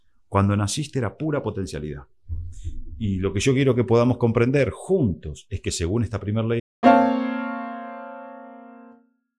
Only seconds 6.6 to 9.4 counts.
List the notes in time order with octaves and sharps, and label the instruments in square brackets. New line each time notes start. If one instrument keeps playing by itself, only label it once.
[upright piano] A#3 C4 C#5 F5 A5